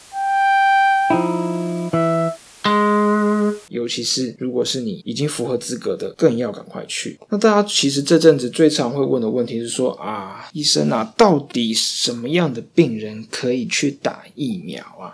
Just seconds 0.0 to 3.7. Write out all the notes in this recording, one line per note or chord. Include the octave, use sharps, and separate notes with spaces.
G5
F3 D#4 E4
E3 E5
G#3